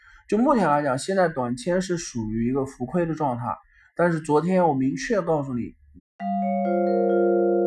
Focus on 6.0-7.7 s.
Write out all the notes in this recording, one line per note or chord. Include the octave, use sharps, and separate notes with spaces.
G3 F5
C#5
F4 C5
A#4
F4